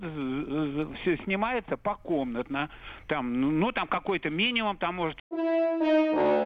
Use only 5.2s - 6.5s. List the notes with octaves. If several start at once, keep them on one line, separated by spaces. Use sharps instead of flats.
E4
D#4
D2